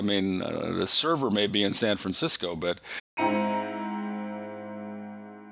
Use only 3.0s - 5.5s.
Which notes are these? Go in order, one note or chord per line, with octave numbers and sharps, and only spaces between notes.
G#2 C4 E4 A#5 C#7 D#7